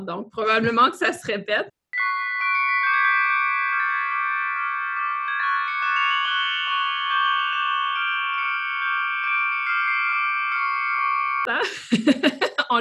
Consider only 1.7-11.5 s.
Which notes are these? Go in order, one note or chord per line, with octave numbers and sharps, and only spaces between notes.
B6
C#6 F#6 C7
C#6 F#6 D7
C#7
B6
D6 G6
G#6
G6
D6 G6
D6 F6 G#6
A6
G#6
D6 F6
D6 F6
D6 F6
G#6
C#6 F#6 A6
C#7
C#6 F#6 E7
F7
F#7
C#6 F#6 G7
C#6 F#6
D6 G6 G7
F#7
F7
D6 G6 E7
D6 F6 D7
D7
D6 F6 C#7
D6 G6
D6 G6 D7
C#7
D6 F6 C7
C7
D6 F6
C#6 F6 C#7
C#6 F6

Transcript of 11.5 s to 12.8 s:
Hein? on